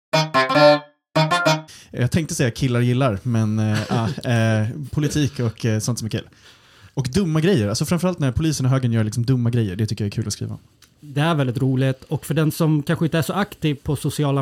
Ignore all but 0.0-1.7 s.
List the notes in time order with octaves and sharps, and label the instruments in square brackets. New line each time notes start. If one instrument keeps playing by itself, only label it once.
[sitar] D#3 D#4
C3 C4
C4
D3 D4
D#3 D#4
F3 F4
D#3 D#4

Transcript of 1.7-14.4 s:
jag tänkte säga killar gillar, men eh, eh, politik och eh, sånt som är kul. Och dumma grejer, alltså framförallt när polisen och högern gör liksom dumma grejer, det tycker jag är kul att skriva om. Det är väldigt roligt och för den som kanske inte är så aktiv på sociala